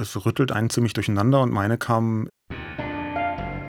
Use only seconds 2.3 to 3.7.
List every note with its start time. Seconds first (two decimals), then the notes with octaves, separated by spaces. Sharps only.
2.50 D#2 A#2
2.78 F2 A#2 D4
3.16 F5
3.38 F#1